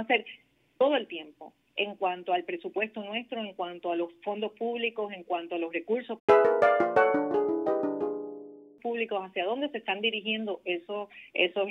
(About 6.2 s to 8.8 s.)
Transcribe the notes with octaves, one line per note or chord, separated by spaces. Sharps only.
G#4 B4 E5
A#4
D5 F5
F4
A4 C#5 F#5
D4
F4 G#4
E4
G4 B4 D#5 G5
D4
F4 G#4